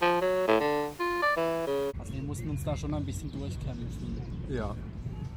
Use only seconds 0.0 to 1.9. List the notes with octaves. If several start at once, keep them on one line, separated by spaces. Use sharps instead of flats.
F3
F#3
A2
D3
F4
D5
E3
C#3